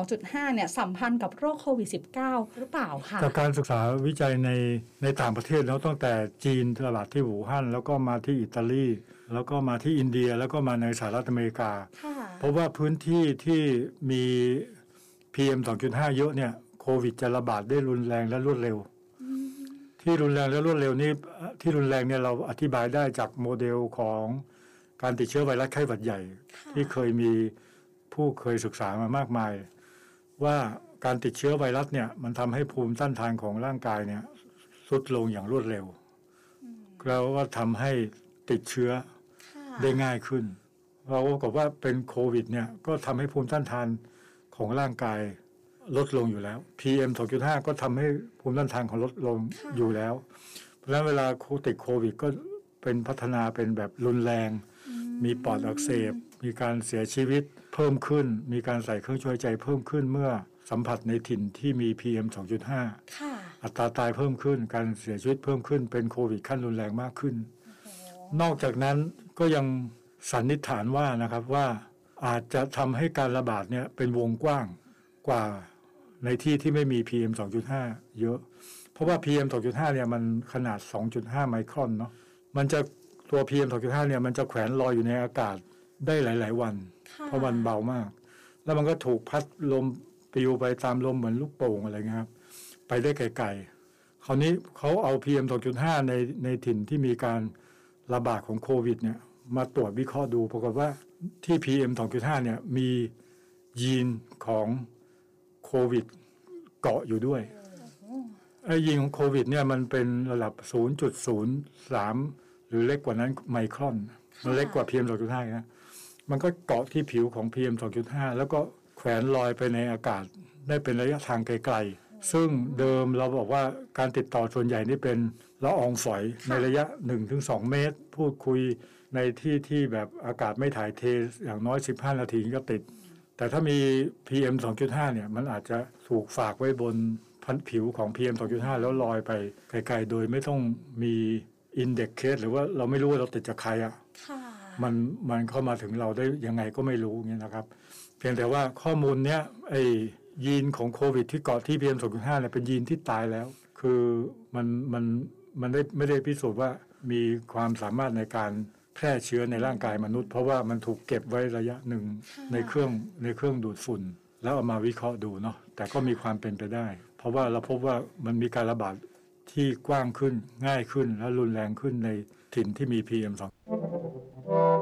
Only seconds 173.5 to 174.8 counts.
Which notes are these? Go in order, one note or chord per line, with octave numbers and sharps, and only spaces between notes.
F3 A3
E3 G3
D3 F3
C3 E3
C3
C3
E3 G3